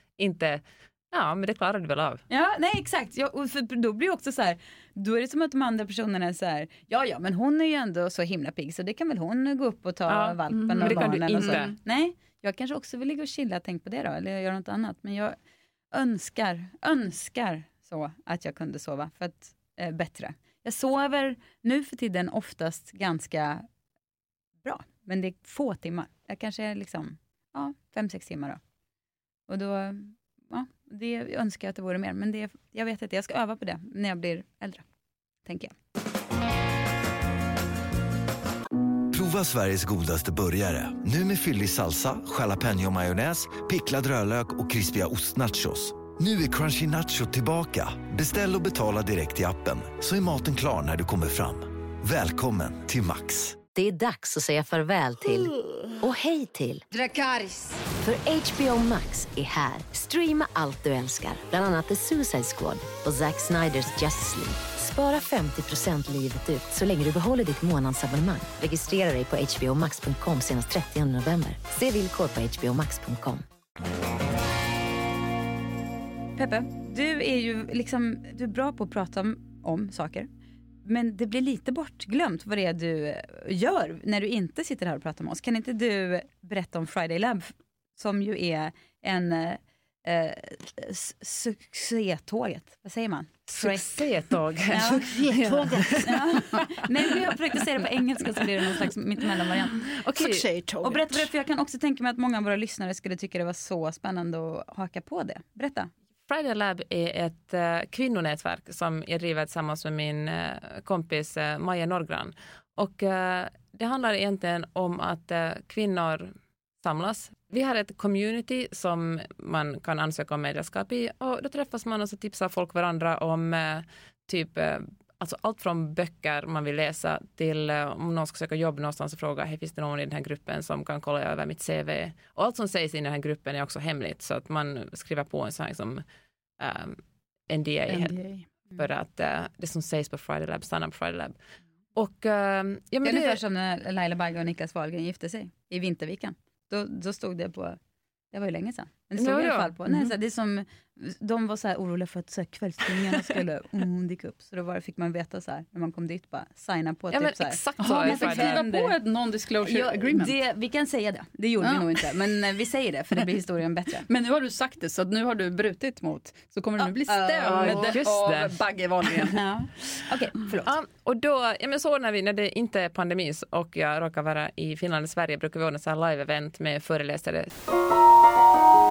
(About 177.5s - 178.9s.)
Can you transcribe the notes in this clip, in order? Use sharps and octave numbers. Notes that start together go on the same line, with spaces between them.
F4 C#5 D#5
E5 A#5 B5
D5 F5 A#5
F#5 B5
D#4 F#5
G#3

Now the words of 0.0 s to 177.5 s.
Inte, ja men det klarar du väl av. Ja, nej exakt. Ja, och för då blir det också så här, då är det som att de andra personerna är så här, ja ja men hon är ju ändå så himla pigg så det kan väl hon gå upp och ta Ja, valpen mm, och det kan du barnen inte. Nej, jag kanske också vill ligga och chilla, tänk på det då, eller göra något annat. Men jag önskar, önskar så att jag kunde sova för att, eh, bättre. Jag sover nu för tiden oftast ganska bra, men det är få timmar. Jag kanske är liksom, ja, fem, sex timmar då. Och då, det önskar jag att det vore mer, men det, jag vet inte, jag ska öva på det när jag blir äldre, tänker jag. Prova Sveriges godaste burgare. Nu med fyllig salsa, jalapeño majonnäs, picklad rödlök och krispiga ostnachos. Nu är Crunchy Nacho tillbaka. Beställ och betala direkt i appen så är maten klar när du kommer fram. Välkommen till Max. Det är dags att säga farväl till och hej till Dracaris för HBO Max är här. Streama allt du älskar, bland annat The Suicide Squad och Zack Sniders Justice League. Spara 50% livet ut så länge du behåller ditt månadsabonnemang. Registrera dig på hbomax.com senast 30 november. Se villkor på hbomax.com. Peppe, du är ju liksom, du är bra på att prata om, om saker. Men det blir lite bortglömt vad det är du eh, gör när du inte sitter här och pratar med oss. Kan inte du berätta om Friday Lab som ju är en eh, eh, succétåget, vad säger man? Ja. Succétåget. ja. Nej, men jag försökte säga det på engelska så blir det någon slags mittemellan-variant. Okej. Och berätta, för jag kan också tänka mig att många av våra lyssnare skulle tycka det var så spännande att haka på det. Berätta. Friday Lab är ett eh, kvinnonätverk som jag driver tillsammans med min eh, kompis eh, Maja Norgran. Och det handlar egentligen om att kvinnor samlas. Vi har ett community som man kan ansöka om medlemskap i och då träffas man och så tipsar folk varandra om eh, typ eh, Alltså allt från böcker man vill läsa till eh, om någon ska söka jobb någonstans och fråga, hej finns det någon i den här gruppen som kan kolla över mitt CV? Och allt som sägs i den här gruppen är också hemligt så att man skriver på en sån här liksom, um, NDA, NDA. för att eh, det som sägs på Friday Lab stannar på Friday Lab. Och ehm, ja, det men är ungefär det, som när Laila Bagge och Niklas Wahlgren gifte sig i Vinterviken. Då, då stod det på, det var ju länge sedan, men det stod Ja, i alla fall på, nej, Mhm. så här, det är som, de var så här oroliga för att så här, kvällstidningarna skulle mm, dyka upp, så då var, fick man veta så här, när man kom dit, bara signa på Ja, typ men så här. exakt så Lab. händer? Skriva på ett non-disclosure Ja, agreement. det, vi kan säga det, det gjorde vi Ja. nog inte, men eh, vi säger det för det blir historien bättre. Men nu har du sagt det, så att nu har du brutit mot, så kommer du nu bli stämd av. Bagge. Ja. Okej, förlåt. Ja, och då, ja, men så när, vi, när det inte är pandemi och jag råkar vara i Finland och Sverige brukar vi ordna så här live-event med föreläsare.